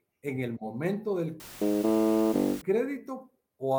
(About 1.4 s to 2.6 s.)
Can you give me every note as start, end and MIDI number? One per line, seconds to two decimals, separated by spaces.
1.61 1.82 44
1.84 2.30 45
2.34 2.52 31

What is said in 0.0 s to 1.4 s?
¿En el momento del